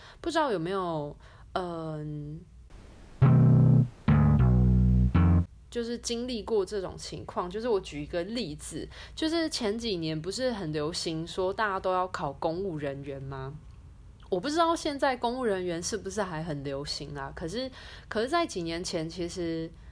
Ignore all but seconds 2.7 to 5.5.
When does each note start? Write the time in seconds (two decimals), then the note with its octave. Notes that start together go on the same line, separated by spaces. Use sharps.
3.22 B2 D#3 A3 C4
4.08 D2 G#2
4.39 B1
5.15 F2 D#3